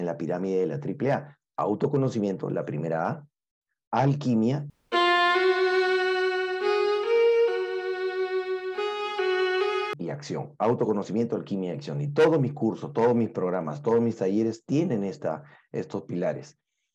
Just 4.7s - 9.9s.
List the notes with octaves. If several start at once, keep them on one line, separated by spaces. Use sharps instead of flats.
F4
F#4
G#4
A#4
F#4
G#4
F#4
G#4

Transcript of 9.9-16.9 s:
y acción. Autoconocimiento, alquimia y acción. Y todos mis cursos, todos mis programas, todos mis talleres tienen esta, estos pilares.